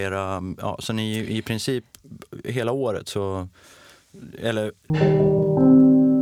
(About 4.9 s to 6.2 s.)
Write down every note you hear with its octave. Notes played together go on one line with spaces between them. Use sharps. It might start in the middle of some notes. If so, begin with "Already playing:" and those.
Already playing: D#3
G3
G3
D#3
C4